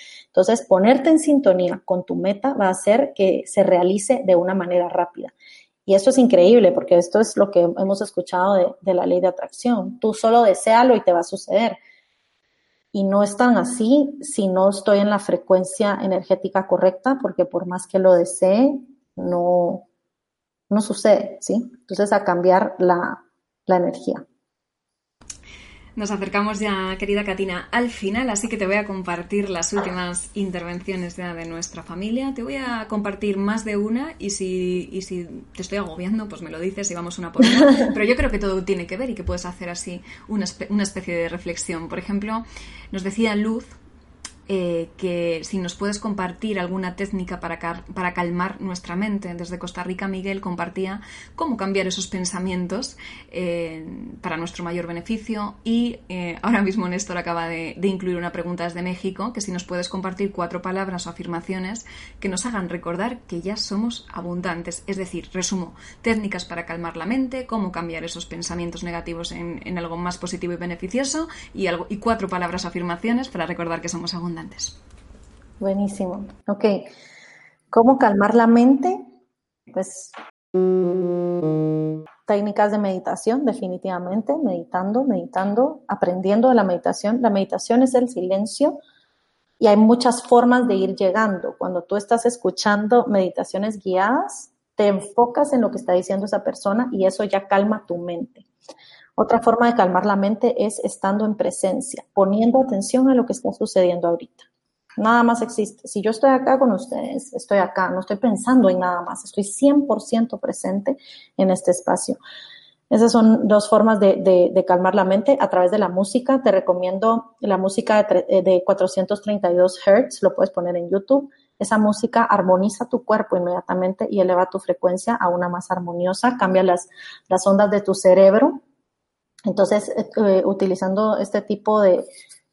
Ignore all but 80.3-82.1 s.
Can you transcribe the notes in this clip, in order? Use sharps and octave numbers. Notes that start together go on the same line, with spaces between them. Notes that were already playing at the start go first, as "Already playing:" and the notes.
F#3
F3
F#3
F3
D#3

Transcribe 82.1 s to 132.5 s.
técnicas de meditación, definitivamente, meditando, meditando, aprendiendo de la meditación. La meditación es el silencio y hay muchas formas de ir llegando. Cuando tú estás escuchando meditaciones guiadas, te enfocas en lo que está diciendo esa persona y eso ya calma tu mente. Otra forma de calmar la mente es estando en presencia, poniendo atención a lo que está sucediendo ahorita. Nada más existe. Si yo estoy acá con ustedes, estoy acá, no estoy pensando en nada más, estoy 100% presente en este espacio. Esas son dos formas de, calmar la mente a través de la música. Te recomiendo la música de, de 432 Hz, lo puedes poner en YouTube. Esa música armoniza tu cuerpo inmediatamente y eleva tu frecuencia a una más armoniosa, cambia las, las ondas de tu cerebro. Entonces, eh, eh, utilizando este tipo de,